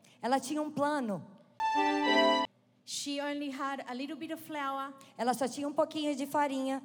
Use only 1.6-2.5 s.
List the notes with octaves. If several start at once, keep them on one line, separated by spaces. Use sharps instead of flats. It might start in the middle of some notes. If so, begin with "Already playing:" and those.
Already playing: A5
D4 G4
A3 C4 G4 B5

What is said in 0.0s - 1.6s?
Ela tinha um plano.